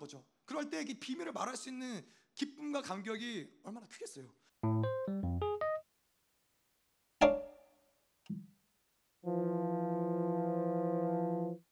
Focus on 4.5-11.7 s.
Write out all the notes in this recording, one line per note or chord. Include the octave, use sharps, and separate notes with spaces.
A2
C5
G3
F2
G#4
D#5
D4 C#5 F5 G#5
E3 F3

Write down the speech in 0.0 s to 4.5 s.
거죠. 그럴 때이 비밀을 말할 수 있는 기쁨과 감격이 얼마나 크겠어요.